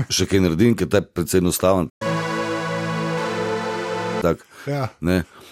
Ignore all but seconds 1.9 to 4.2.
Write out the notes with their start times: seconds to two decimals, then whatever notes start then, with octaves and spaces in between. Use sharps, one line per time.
2.01 A2 E3 B4 C#5
2.30 B4 C#5
3.16 A2 F3 A4 B4